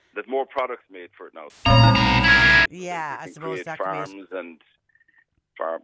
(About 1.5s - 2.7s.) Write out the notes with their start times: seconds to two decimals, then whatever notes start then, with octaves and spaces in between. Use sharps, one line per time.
1.66 A#2 D3 G#3 A3 C4 A#5
1.83 B1 G3 D#4
1.95 B2 A#5 B5
2.24 E4 A#4 G#6